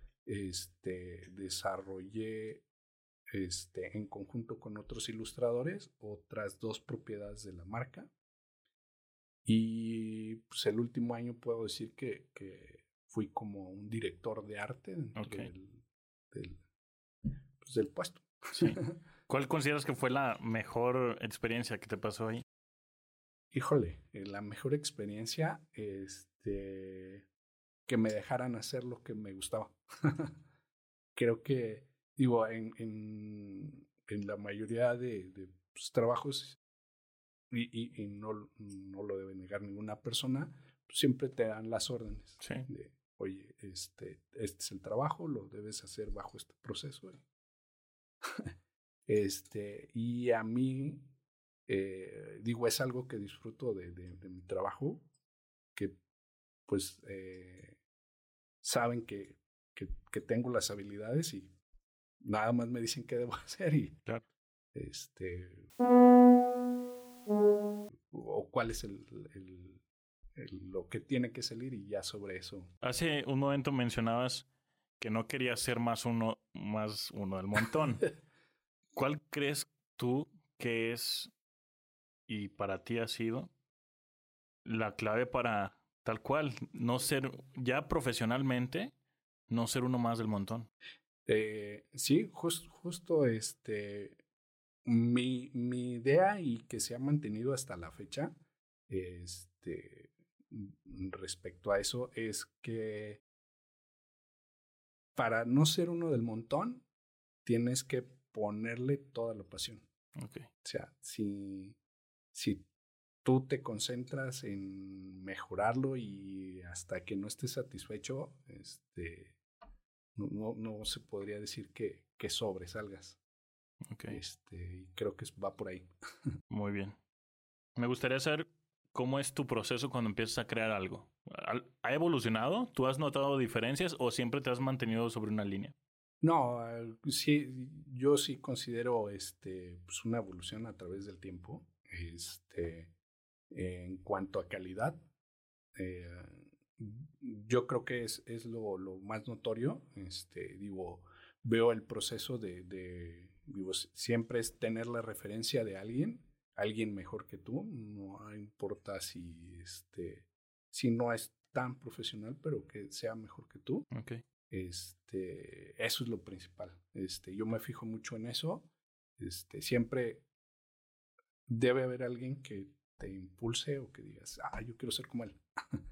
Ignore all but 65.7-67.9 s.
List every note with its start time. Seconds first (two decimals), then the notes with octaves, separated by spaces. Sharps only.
65.80 B3
67.28 G#3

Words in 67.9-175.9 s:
o cuál es el, el, el, lo que tiene que salir y ya sobre eso. Hace un momento mencionabas que no querías ser más uno más uno del montón. ¿Cuál crees tú que es y para ti ha sido la clave para tal cual no ser ya profesionalmente no ser uno más del montón? Eh, sí, just, justo este mi, mi idea y que se ha mantenido hasta la fecha, este, respecto a eso, es que para no ser uno del montón, tienes que ponerle toda la pasión. Okay. O sea, si, si tú te concentras en mejorarlo y hasta que no estés satisfecho, este, no, no, se podría decir que, que sobresalgas. Okay. Este, creo que va por ahí. Muy bien. Me gustaría saber cómo es tu proceso cuando empiezas a crear algo. ¿Ha evolucionado? ¿Tú has notado diferencias o siempre te has mantenido sobre una línea? No, sí, yo sí considero este, pues una evolución a través del tiempo. Este, en cuanto a calidad, eh, yo creo que es, es lo, lo, más notorio. Este, digo, veo el proceso de, de digo, siempre es tener la referencia de alguien, alguien mejor que tú, no importa si este si no es tan profesional, pero que sea mejor que tú. Okay. Este, eso es lo principal. Este, yo me fijo mucho en eso. Este, siempre debe haber alguien que te impulse o que digas, ah, yo quiero ser como él.